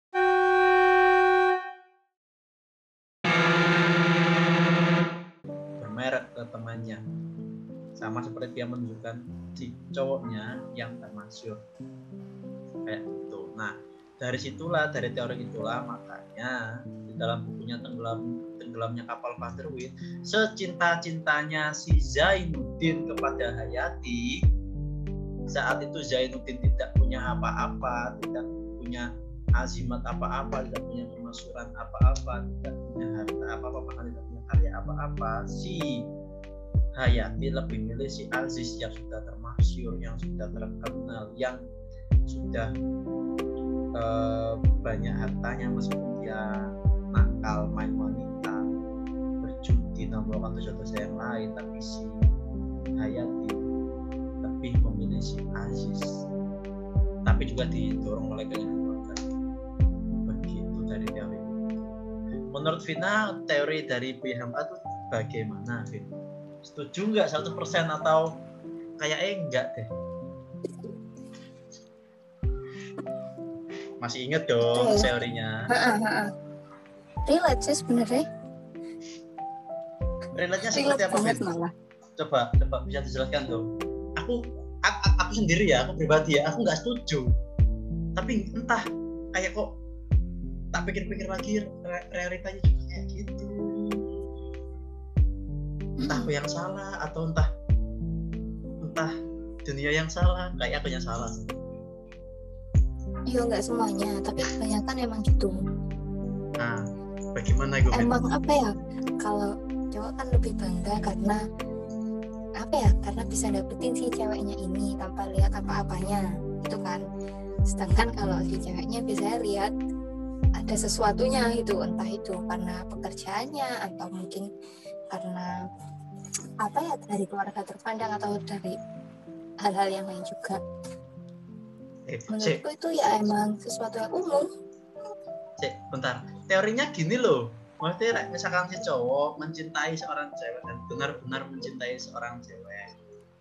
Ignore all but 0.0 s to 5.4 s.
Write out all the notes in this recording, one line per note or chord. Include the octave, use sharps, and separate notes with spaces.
F#4 G5
E3 F3